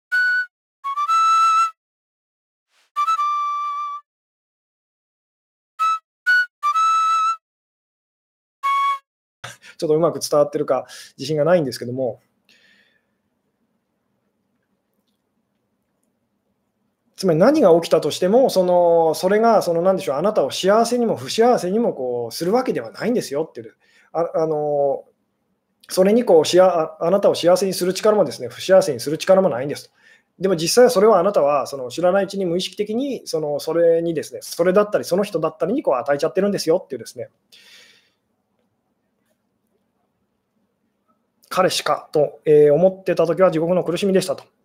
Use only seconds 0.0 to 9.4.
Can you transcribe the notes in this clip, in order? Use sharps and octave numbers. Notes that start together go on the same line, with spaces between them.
F#6
C#6
D6
E6
D6
E6
D6
E6
F#6
D6
E6
C#6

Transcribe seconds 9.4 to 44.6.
ちょっとうまく伝わってるか自信がないんですけども。つまり何が起きたとしても、そのそれがその何でしょう、あなたを幸せにも不幸せにもこうするわけではないんですよっていう。ああのそれにこうしああなたを幸せにする力もですね、不幸せにする力もないんですと。でも実際はそれはあなたはその知らないうちに無意識的にそのそれにですね、それだったりその人だったりにこう与えちゃってるんですよっていうですね。彼しかと、思ってたときは地獄の苦しみでしたと。